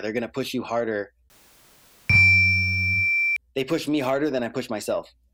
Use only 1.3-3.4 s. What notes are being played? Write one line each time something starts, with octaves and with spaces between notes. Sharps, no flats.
F#2 G3 D7